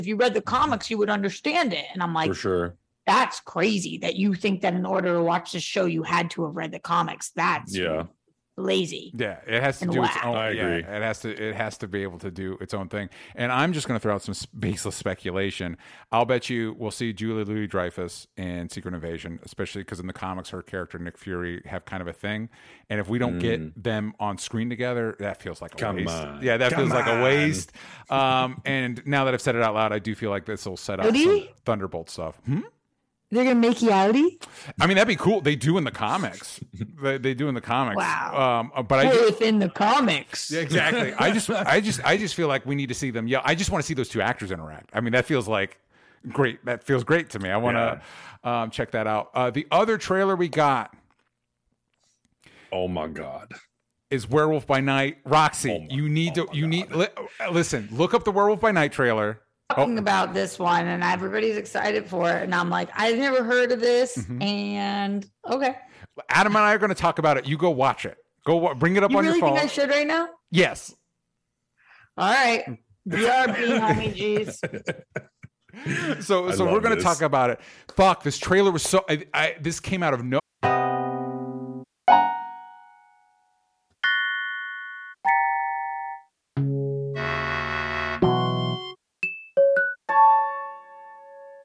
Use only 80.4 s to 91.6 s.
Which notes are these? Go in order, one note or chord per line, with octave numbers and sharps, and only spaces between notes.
C3 B3 D#5
F#5 G#5 A#5
C#6 F#6 A6 A#6 C7 G7
G5 A#5 A6 B6 C#7
C#3
D#2 F#4 E5
B2 E3 F#3 F#4 C6
E7
C#5
F#6
C#5 A5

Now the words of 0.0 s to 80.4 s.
If you read the comics, you would understand it." And I'm like, for sure. that's crazy that you think that in order to watch the show you had to have read the comics that's Yeah. Lazy Yeah, it has to And do its own. I yeah, agree. it has to. It has to be able to do its own thing. And I'm just going to throw out some s- baseless speculation. I'll bet you we'll see Julie Louis Dreyfus in Secret Invasion, especially because in the comics her character Nick Fury have kind of a thing. And if we don't get them on screen together, that feels like a Mm. Come waste. on. Yeah, that Come feels like a waste. Um, and now that I've said it out loud, I do feel like this will set up Would some? Thunderbolt stuff. Hmm? They're gonna make you outie I mean, that'd be cool. They do in the comics. they, they do in the comics. Wow. Um, but I do, within the comics Yeah, exactly. I just, I just, I just feel like we need to see them. Yeah, I just want to see those two actors interact. I mean, that feels like great. That feels great to me. I want to um, check that out. Uh, the other trailer we got Oh my god. is Werewolf by Night. Roxy, Oh my- you need oh to, you God. need. Li- listen, look up the Werewolf by Night trailer. Talking about this one and everybody's excited for it and i'm like i've never heard of this Mm-hmm. and okay Adam and I are going to talk about it. You go watch it. Go wa- bring it up You on really your phone. think I should right now? yes. All right. BRB, homie G's. so I so we're going to talk about it. Fuck, this trailer was so. I, I this came out of no.